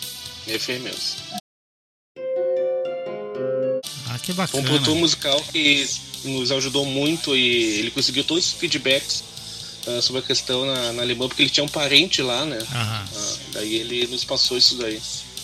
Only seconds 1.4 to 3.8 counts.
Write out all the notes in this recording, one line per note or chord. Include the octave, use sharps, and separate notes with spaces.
C5
F#4
D5
F5
G#3
C3
C#5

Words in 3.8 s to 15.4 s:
Ah, que bacana. Um produtor musical que nos ajudou muito e ele conseguiu todos os feedbacks uh, sobre a questão na, na Alemanha, porque ele tinha um parente lá, né? Uh, daí ele nos passou isso daí.